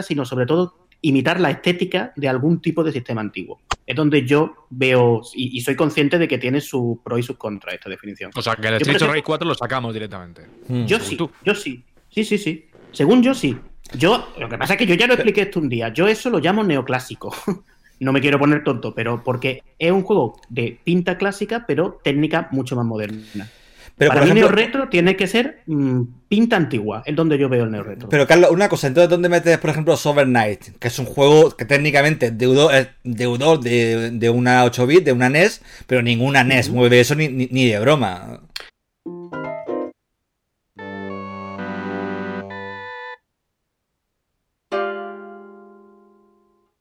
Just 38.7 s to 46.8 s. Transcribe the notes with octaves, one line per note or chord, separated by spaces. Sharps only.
F3
D#3 C4 G4 B5 F6
D#5 E5 A5 C7
C4 D#4 F4 A#4 B4 D5
G2 A4
C#5
F#3 G3 B3
B4 A5
G#3 F4 G4 D5 F5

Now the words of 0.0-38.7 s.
sino sobre todo imitar la estética de algún tipo de sistema antiguo. Es donde yo veo y, soy consciente de que tiene sus pros y sus contras esta definición. O sea, que el Street of 4 lo sacamos directamente. Hmm. Yo sí, yo sí. Sí, sí, sí. Según yo sí. Yo, lo que pasa es que yo ya lo expliqué esto un día. Yo eso lo llamo neoclásico. no me quiero poner tonto, pero porque es un juego de pinta clásica, pero técnica mucho más moderna. Pero Para mí Neo Retro tiene que ser mm, pinta antigua, es donde yo veo el Neo Retro. Pero Carlos, una cosa, entonces ¿dónde metes, por ejemplo, Sober Knight? Que es un juego que técnicamente es deudor, de, una 8 bit, de una NES, pero ninguna NES mueve eso ni, de broma.